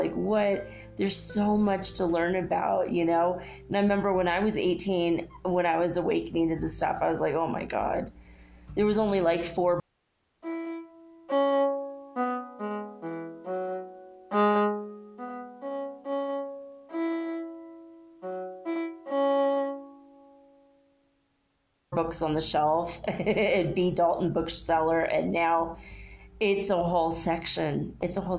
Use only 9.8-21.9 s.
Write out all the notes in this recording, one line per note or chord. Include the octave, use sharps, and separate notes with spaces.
E4
C#4
B3
G#3
E3
F#3
G#3
B3
C#4
C#4
E4
F#3
E4
C#4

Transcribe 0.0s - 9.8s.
like, what? There's so much to learn about, you know? And I remember when I was 18, when I was awakening to this stuff, I was like, oh my God. There was only like four